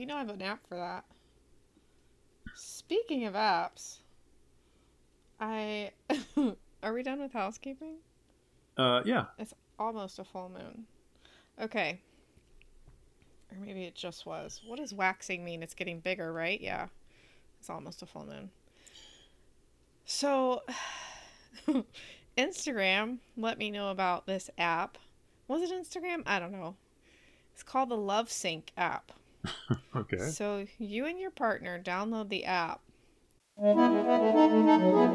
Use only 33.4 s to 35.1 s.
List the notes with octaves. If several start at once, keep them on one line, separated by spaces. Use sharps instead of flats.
G#3
B3 E4
G#3
B3 E4
A3
D#4 A4
A3
D#4 A4
F#3
B3 E4 G#4